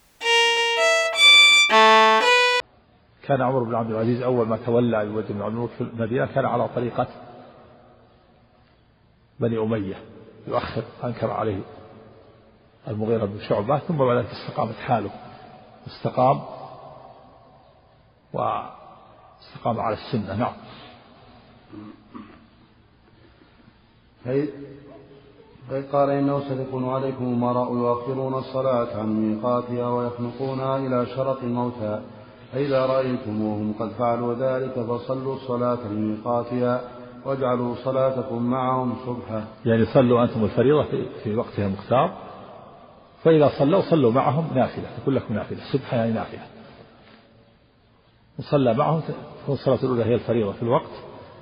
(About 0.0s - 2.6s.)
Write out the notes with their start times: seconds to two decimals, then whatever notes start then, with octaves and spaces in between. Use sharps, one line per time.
0.22 A#4
0.75 E5
1.14 D6
1.70 A3
2.23 B4